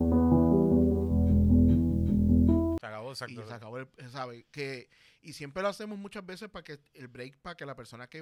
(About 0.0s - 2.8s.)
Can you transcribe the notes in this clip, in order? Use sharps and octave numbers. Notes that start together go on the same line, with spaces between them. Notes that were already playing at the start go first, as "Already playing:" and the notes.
Already playing: E2
B3
E3
G3
E2
B3
E1
E1
E2
E3
E1
E1
E2
E4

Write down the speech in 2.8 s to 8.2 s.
Se acabó, exacto. Y se acabó el, ¿sabe? Que, y siempre lo hacemos muchas veces para que el break, para que la persona que